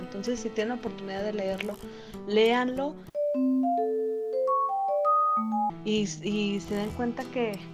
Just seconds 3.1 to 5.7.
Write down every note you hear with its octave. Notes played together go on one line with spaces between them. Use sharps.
D5
C4
F5
A4
C5
C#6
G5
D5
D#6
A3
G#5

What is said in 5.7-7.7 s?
y, y se den cuenta que